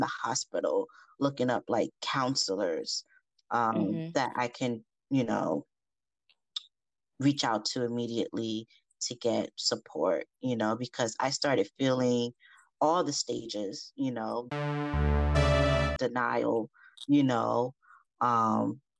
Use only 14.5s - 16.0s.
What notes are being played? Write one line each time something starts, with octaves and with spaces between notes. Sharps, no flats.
D3
D2
C#3 D5 E5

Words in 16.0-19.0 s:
denial, you know, um,